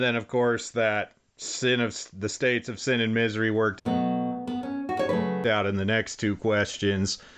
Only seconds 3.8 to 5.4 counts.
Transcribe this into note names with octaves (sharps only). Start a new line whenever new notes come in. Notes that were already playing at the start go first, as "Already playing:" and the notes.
B2 F#3 A3 B3
B3
C#4
F#4
C#5
C#3 F#3 A3 B4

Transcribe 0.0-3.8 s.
then, of course, that sin of the states of sin and misery worked